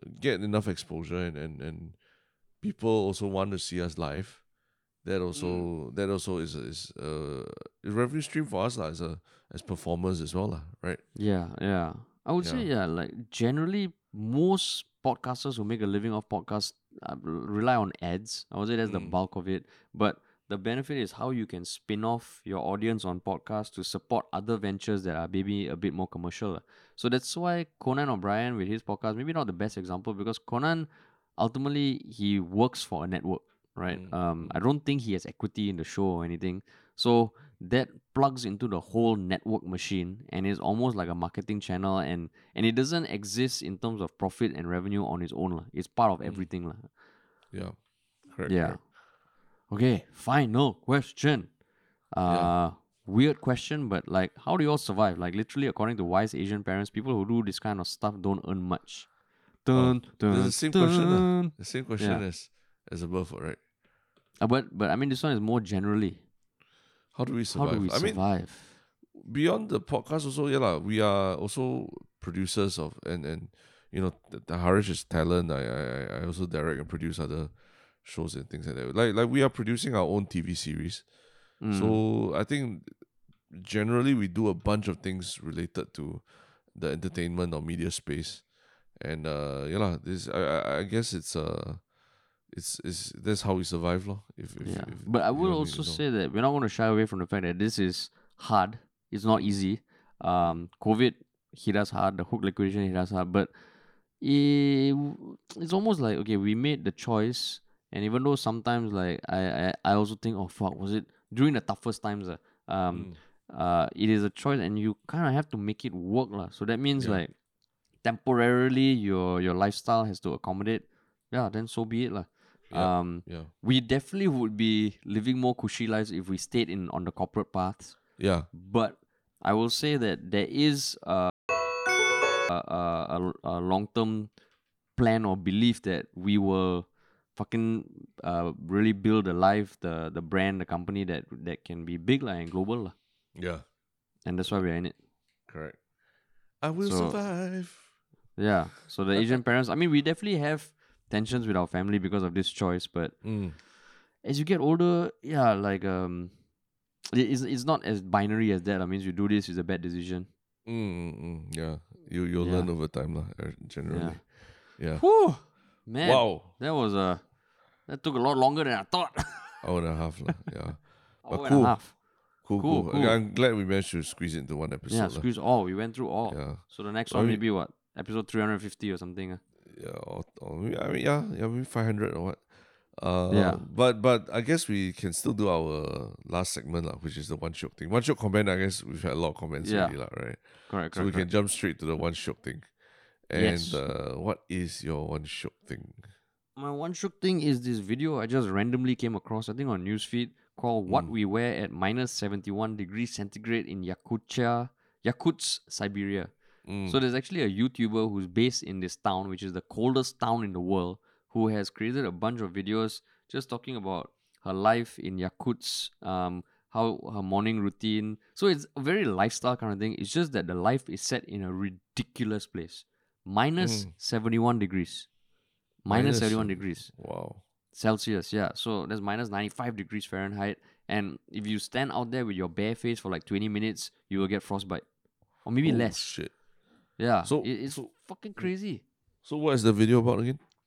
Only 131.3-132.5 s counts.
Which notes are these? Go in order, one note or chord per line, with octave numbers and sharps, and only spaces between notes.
B4 E5 C#6
F#4 F#6 C#7
A4
B4
A4 C#5 C#6